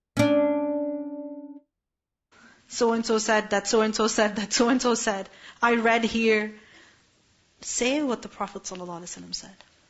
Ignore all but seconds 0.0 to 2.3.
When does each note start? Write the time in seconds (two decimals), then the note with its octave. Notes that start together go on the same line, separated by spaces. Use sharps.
0.17 C#4 D4